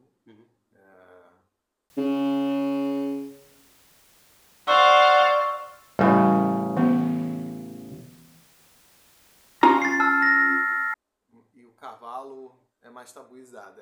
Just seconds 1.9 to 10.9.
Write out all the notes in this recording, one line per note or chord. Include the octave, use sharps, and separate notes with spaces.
C#3
C5 D5 F5 F#5 C#6 E6
A1 C#3 G3 E4
E3 B3
C#4 F4 A#5
A6 C7
A5 E6 F6
A#6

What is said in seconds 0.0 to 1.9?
Né? Uhum. É,